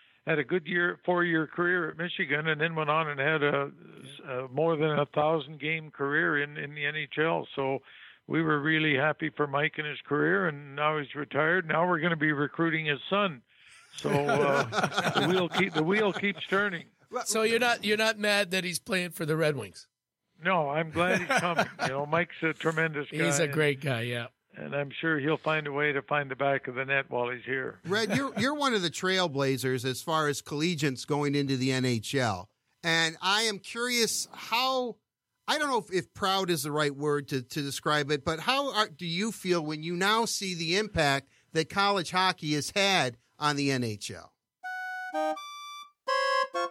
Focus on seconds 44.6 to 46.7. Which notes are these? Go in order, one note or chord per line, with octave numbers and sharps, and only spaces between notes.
F#5
D#4 G5
D6
C5 C#5 B5 C6
F4 C5 C#6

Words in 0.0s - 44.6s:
had a good year four year career at Michigan, and then went on and had a, a more than a thousand game career in in the NHL. So we were really happy for Mike and his career, and now he's retired. Now we're going to be recruiting his son. So uh, the wheel keep the wheel keeps turning. So you're not you're not mad that he's playing for the Red Wings. No, I'm glad he's coming. you know, Mike's a tremendous guy. He's a great guy. Yeah. and I'm sure he'll find a way to find the back of the net while he's here. Red, you're you're one of the trailblazers as far as collegiates going into the NHL, and I am curious how. I don't know if, if proud is the right word to, to describe it, but how are, do you feel when you now see the impact that college hockey has had on the NHL?